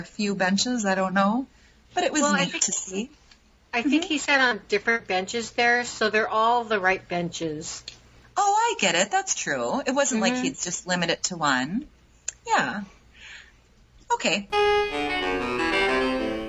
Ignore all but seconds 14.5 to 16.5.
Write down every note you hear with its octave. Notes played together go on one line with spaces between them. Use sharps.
G#4
D3
F#4
F#2
B2
E3
G3
C3
C4
A2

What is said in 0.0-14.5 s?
few benches. I don't know. But it was well, neat think, to see. I think mm-hmm. he sat on different benches there, so they're all the right benches. Oh, I get it. That's true. It wasn't mm-hmm. like he'd just limit it to one. Yeah. Okay.